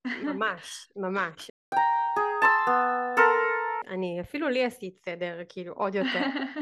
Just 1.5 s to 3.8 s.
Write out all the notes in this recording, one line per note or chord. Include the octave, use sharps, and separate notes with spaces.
G5 A#5
G#4
A5 C6 E6
B3
A4 A#4 A5 C6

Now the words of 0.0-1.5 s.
ממש, ממש.